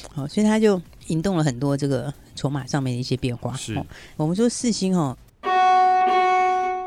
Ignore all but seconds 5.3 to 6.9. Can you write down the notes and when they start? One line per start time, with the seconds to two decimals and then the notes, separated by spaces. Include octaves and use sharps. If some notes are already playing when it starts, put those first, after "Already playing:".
5.44 F#4
6.08 F#4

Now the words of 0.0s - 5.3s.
好，所以它就引动了很多这个筹码上面的一些变化。是，我们说四星哦。